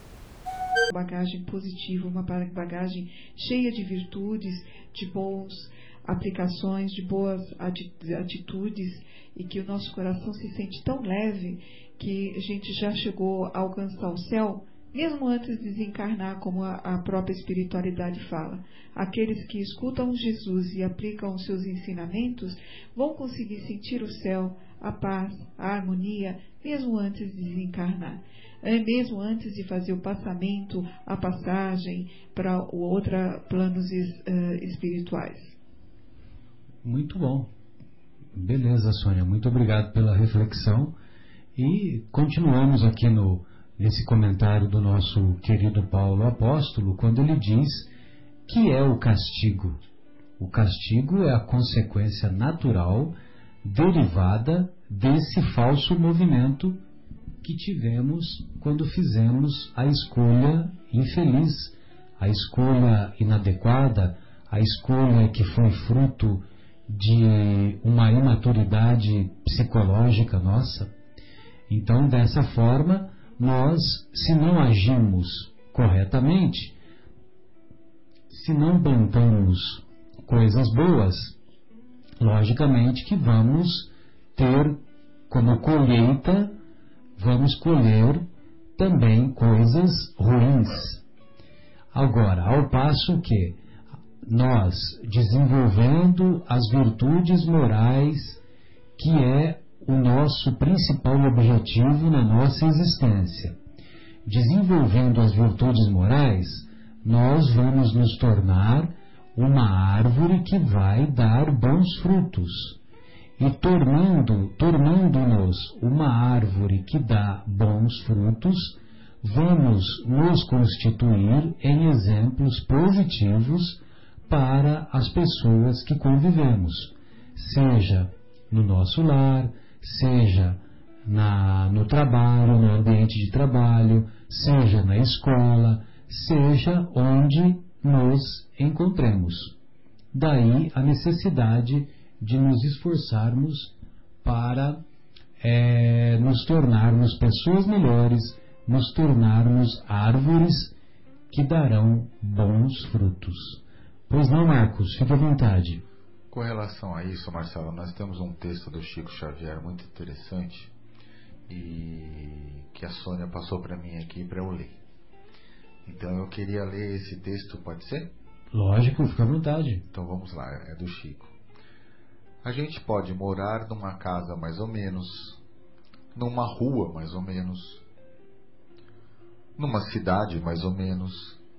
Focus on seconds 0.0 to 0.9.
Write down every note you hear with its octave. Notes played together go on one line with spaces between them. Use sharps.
F#5
A#4 G6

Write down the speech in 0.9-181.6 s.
bagagem positiva, uma bagagem cheia de virtudes, de bons aplicações, de boas atitudes e que o nosso coração se sente tão leve que a gente já chegou a alcançar o céu mesmo antes de desencarnar, como a, própria espiritualidade fala. Aqueles que escutam Jesus e aplicam os seus ensinamentos vão conseguir sentir o céu, a paz, a harmonia, mesmo antes de desencarnar. É mesmo antes de fazer o passamento, a passagem para outros planos uh, espirituais. Muito bom. Beleza, Sônia. Muito obrigado pela reflexão. E continuamos aqui no nesse comentário do nosso querido Paulo Apóstolo, quando ele diz que é o castigo. O castigo é a consequência natural derivada desse falso movimento que tivemos quando fizemos a escolha infeliz, a escolha inadequada, a escolha que foi fruto de uma imaturidade psicológica nossa. Então, dessa forma, nós, se não agimos corretamente, se não plantamos coisas boas, logicamente que vamos ter como colheita, vamos colher também coisas ruins. Agora, ao passo que nós desenvolvendo as virtudes morais, que é o nosso principal objetivo na nossa existência. Desenvolvendo as virtudes morais, nós vamos nos tornar uma árvore que vai dar bons frutos. E tornando, tornando-nos uma árvore que dá bons frutos, vamos nos constituir em exemplos positivos para as pessoas que convivemos, seja no nosso lar, seja na, no trabalho, no ambiente de trabalho, seja na escola, seja onde nos encontremos. Daí a necessidade de nos esforçarmos para é, nos tornarmos pessoas melhores, nos tornarmos árvores que darão bons frutos. Pois não, Marcos, fique à vontade. Com relação a isso, Marcelo, nós temos um texto do Chico Xavier muito interessante e que a Sônia passou para mim aqui para eu ler. Então eu queria ler esse texto, pode ser? Lógico, fica à vontade. Então vamos lá, é do Chico. A gente pode morar numa casa mais ou menos, numa rua mais ou menos, numa cidade mais ou menos,